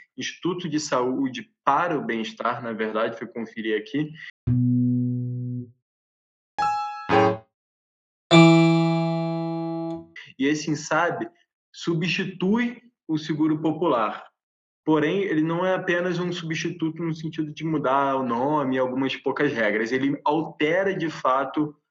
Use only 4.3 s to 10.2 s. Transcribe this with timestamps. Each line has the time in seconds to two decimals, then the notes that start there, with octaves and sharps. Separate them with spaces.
4.47 B2
6.58 G#5 E6
7.09 F#2 A2 G#4 C#5 G5
8.31 E3 D6